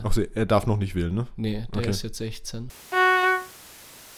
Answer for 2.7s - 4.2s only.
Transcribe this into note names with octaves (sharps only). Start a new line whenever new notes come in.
F#4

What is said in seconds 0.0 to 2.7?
Ach, er darf noch nicht wählen, ne? Nee, der okay. ist jetzt 16.